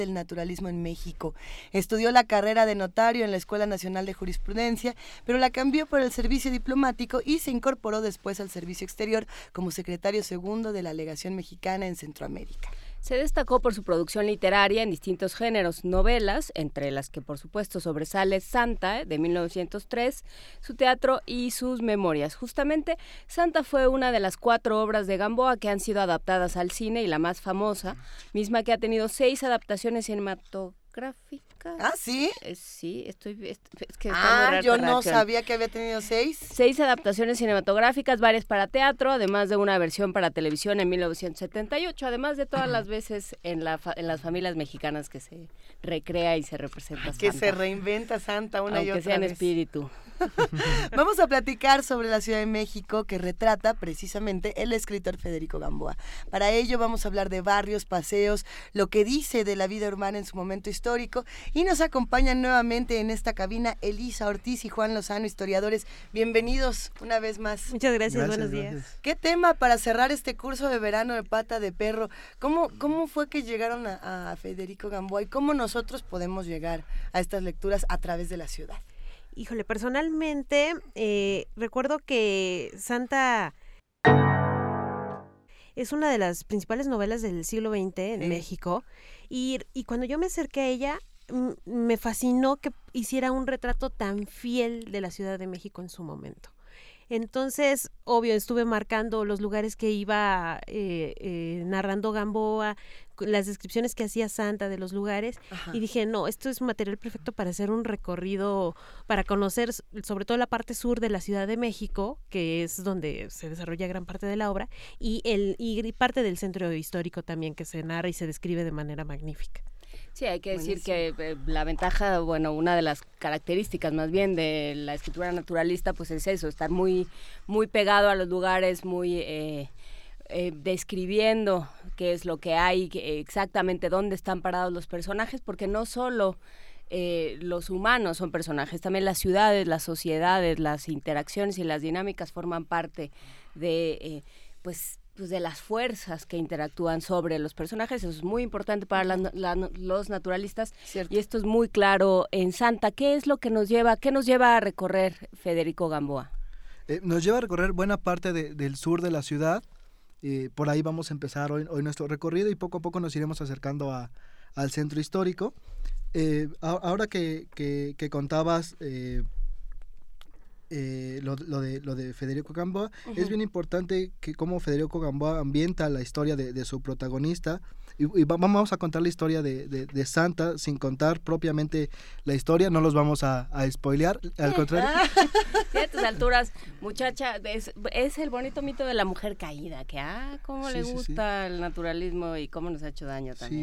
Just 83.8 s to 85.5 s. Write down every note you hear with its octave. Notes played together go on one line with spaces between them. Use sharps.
G1 C#3 A4 F#5 A#6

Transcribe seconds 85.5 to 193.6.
es una de las principales novelas del siglo XX en Sí. México y, y cuando yo me acerqué a ella me fascinó que hiciera un retrato tan fiel de la Ciudad de México en su momento. Entonces, obvio, estuve marcando los lugares que iba eh, eh, narrando Gamboa, las descripciones que hacía Santa de los lugares, Ajá. y dije, no, esto es material perfecto para hacer un recorrido, para conocer sobre todo la parte sur de la Ciudad de México, que es donde se desarrolla gran parte de la obra, y, el, y parte del centro histórico también, que se narra y se describe de manera magnífica. Sí, hay que decir que eh, la ventaja, bueno, una de las características más bien de la escritura naturalista, pues es eso, estar muy, muy pegado a los lugares, muy eh, eh, describiendo qué es lo que hay, que- exactamente dónde están parados los personajes, porque no solo eh, los humanos son personajes, también las ciudades, las sociedades, las interacciones y las dinámicas forman parte de, eh, pues, pues de las fuerzas que interactúan sobre los personajes. Eso es muy importante para la- la- los naturalistas Cierto. y esto es muy claro en Santa. ¿Qué es lo que nos lleva, qué nos lleva a recorrer Federico Gamboa? Eh, nos lleva a recorrer buena parte de- del sur de la ciudad. eh, por ahí vamos a empezar hoy, hoy nuestro recorrido y poco a poco nos iremos acercando a- al centro histórico. Eh, a- ahora que, que- que contabas eh, lo, lo de, lo de Federico Gamboa, es bien importante que cómo Federico Gamboa ambienta la historia de, de su protagonista. Y, y va- vamos a contar la historia de, de- de Santa sin contar propiamente la historia, no los vamos a, a spoilear, al contrario. Sí, a estas alturas, muchacha, es, es el bonito mito de la mujer caída, que, ah, cómo Sí, le sí, sí. gusta el naturalismo y cómo nos ha hecho daño también.